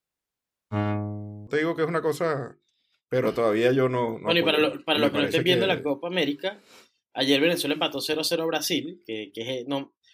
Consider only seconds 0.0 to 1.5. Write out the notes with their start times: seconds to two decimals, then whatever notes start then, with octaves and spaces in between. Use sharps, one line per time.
0.73 G#2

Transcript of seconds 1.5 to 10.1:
te digo que es una cosa, pero todavía yo no... bueno, y para lo, para lo que no estén viendo la Copa América, ayer Venezuela empató 0-0 a Brasil, que, que es, no,